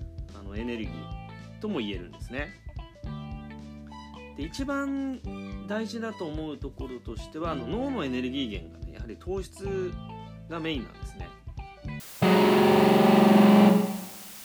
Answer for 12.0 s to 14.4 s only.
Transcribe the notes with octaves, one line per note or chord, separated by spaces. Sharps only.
F#3 G#3